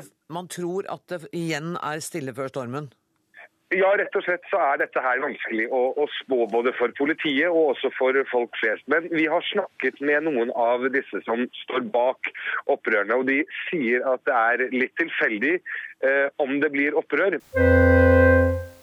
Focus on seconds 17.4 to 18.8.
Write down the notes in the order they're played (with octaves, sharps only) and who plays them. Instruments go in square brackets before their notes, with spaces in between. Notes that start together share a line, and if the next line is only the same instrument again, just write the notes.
[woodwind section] F2 B4 C5